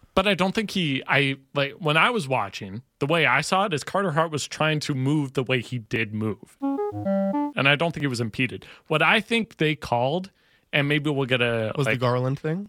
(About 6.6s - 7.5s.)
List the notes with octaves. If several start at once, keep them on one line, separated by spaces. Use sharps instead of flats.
C#4
G#4
G#2
G3
D4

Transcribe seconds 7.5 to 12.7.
And I don't think he was impeded. What I think they called, and maybe we'll get a Was like, the Garland thing?